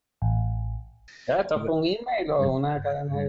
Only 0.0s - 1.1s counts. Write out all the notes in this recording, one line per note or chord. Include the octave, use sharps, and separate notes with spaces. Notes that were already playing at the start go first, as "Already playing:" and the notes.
A1